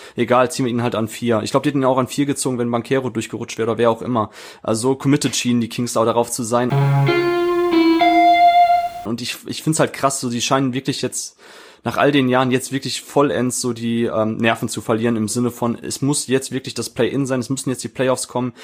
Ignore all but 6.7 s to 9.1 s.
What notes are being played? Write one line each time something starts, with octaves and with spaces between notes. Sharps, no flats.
C#3
F4
E4
F5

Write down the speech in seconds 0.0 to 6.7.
Egal, ziehen wir ihn halt an vier. Ich glaube, die hätten ihn auch an vier gezogen, wenn Bankero durchgerutscht wäre oder wer auch immer. Also so committed schienen die Kings auch darauf zu sein.